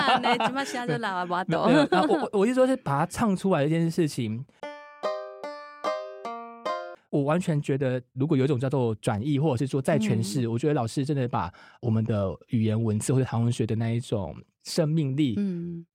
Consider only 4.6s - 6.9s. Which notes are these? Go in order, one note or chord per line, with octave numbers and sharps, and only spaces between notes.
D4
G4 C5 D#5
D4
G4 C5 D#5
A#3
F4 C5 D#5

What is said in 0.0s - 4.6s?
那起码现在都老啊， 懂。然后我我就说是把它唱出来这件事情，